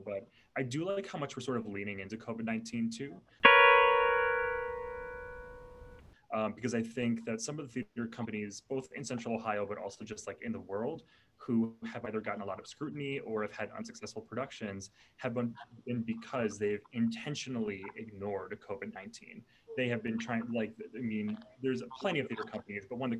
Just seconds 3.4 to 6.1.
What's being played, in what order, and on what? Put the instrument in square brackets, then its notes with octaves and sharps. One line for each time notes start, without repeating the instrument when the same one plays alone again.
[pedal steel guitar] A#4 B4 C#5